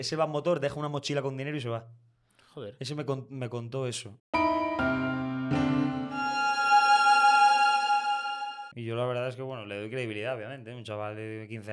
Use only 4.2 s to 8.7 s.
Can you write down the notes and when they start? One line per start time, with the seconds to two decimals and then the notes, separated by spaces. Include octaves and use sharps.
4.34 D#4 E4 B5 D7
4.79 C3 C4 F6
5.51 D3 C4 D4
6.14 G#5 F6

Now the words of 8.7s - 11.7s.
Y yo la verdad es que, bueno, le doy credibilidad, obviamente, un chaval de 15